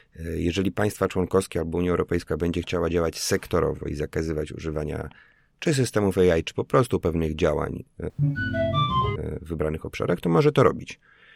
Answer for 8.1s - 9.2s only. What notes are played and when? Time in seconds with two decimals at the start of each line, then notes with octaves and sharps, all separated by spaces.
8.19 D3 C#4
8.36 F#1 A2 C4 F#6
8.53 E5
8.72 B2 D3 D6
8.89 C#2 B2 F#3 C6
9.03 C2 G#2 G#4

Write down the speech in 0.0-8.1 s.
Jeżeli państwa członkowskie albo Unia Europejska będzie chciała działać sektorowo i zakazywać używania czy systemów AI, czy po prostu pewnych działań